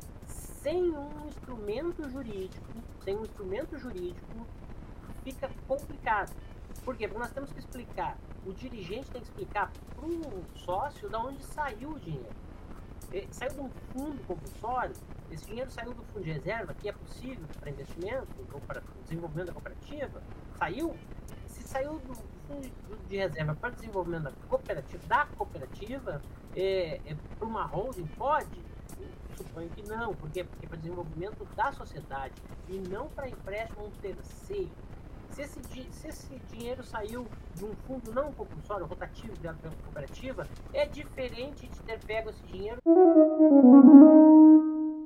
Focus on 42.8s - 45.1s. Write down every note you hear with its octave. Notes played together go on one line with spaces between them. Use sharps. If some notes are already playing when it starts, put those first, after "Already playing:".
E4
F#4
E4
D#4
D#4
C#4
B3
C#4
B3
D#4
C#4
D#4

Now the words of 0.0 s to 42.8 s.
Sem um instrumento jurídico, sem um instrumento jurídico, fica complicado. Por quê? Porque nós temos que explicar, o dirigente tem que explicar para o sócio de onde saiu o dinheiro. Eh, Saiu de um fundo compulsório, esse dinheiro saiu do fundo de reserva, que é possível para investimento, para desenvolvimento da cooperativa, saiu. Se saiu do fundo de reserva para desenvolvimento da cooperativa, da cooperativa é, é, para uma holding, pode? Suponho que não, por quê? Porque é para desenvolvimento da sociedade e não para empréstimo a um terceiro. Se esse, se esse dinheiro saiu de um fundo não compulsório, rotativo, pela cooperativa, é diferente de ter pego esse dinheiro